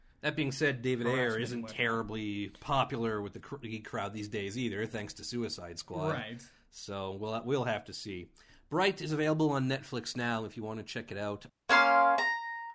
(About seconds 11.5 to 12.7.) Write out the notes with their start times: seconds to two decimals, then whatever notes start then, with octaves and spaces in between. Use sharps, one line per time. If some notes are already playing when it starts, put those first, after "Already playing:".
11.69 A#3 C#4 F5 C6
12.18 A#5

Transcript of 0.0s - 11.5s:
That being said, David Ayer isn't terribly popular with the geek crowd these days either, thanks to Suicide Squad. Right. So we'll we'll have to see. Bright is available on Netflix now if you want to check it out.